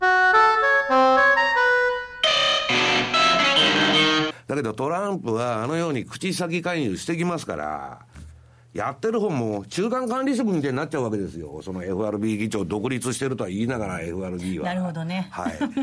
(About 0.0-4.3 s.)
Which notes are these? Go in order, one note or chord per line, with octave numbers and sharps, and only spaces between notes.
F#4
A4
C#5
C4
C#5
A#5
B4
D5 D#5
B2 D4
F2 E5
C#4 D4
G2 D#3
D#3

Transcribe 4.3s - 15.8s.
だけどトランプはあのように口先介入してきますから、やってる方も中間管理職みたいになっちゃうわけですよ。その FRB 議長独立してるとは言いながら FRB は。なるほどね。はい。